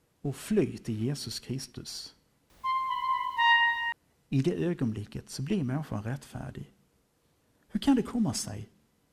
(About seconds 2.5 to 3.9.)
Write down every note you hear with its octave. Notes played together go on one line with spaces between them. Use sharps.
C6
B5
C6
B5
A#5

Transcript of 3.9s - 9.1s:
I det ögonblicket så blir människan rättfärdig. Hur kan det komma sig?